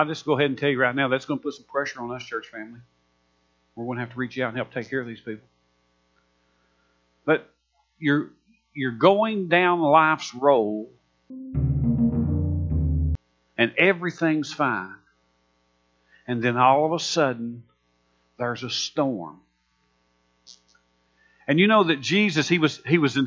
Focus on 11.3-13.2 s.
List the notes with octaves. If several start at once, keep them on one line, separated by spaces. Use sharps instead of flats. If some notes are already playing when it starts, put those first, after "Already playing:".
Already playing: C4
D2 C3
A#3
A#3
F2 D3 A#3
D4
D#2 D3 C4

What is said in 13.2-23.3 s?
and everything's fine. And then all of a sudden there's a storm. And you know that Jesus, he was he was in